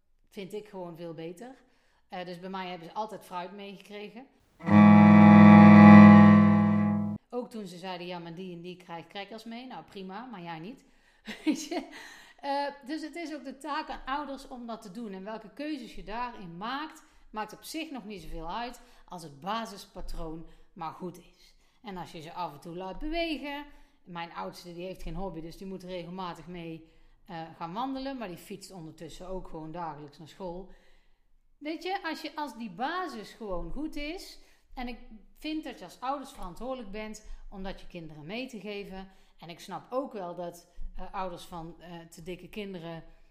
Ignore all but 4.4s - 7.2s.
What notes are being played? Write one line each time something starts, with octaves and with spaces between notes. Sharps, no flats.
G#2 E3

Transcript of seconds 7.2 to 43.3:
Ook toen ze zeiden, ja, maar die en die krijgt crackers mee. Nou, prima, maar jij niet. Weet je? Uh, dus het is ook de taak aan ouders om dat te doen. En welke keuzes je daarin maakt, maakt op zich nog niet zoveel uit als het basispatroon maar goed is. En als je ze af en toe laat bewegen. Mijn oudste die heeft geen hobby, dus die moet regelmatig mee uh, gaan wandelen. Maar die fietst ondertussen ook gewoon dagelijks naar school. Weet je, als, je, als die basis gewoon goed is. En ik vind dat je als ouders verantwoordelijk bent om dat je kinderen mee te geven. En ik snap ook wel dat uh, ouders van uh, te dikke kinderen